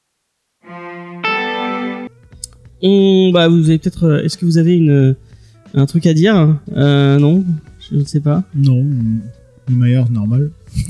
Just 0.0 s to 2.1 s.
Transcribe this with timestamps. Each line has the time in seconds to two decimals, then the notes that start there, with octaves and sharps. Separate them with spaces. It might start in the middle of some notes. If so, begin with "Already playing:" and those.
0.65 F3
1.25 G3 B3 A4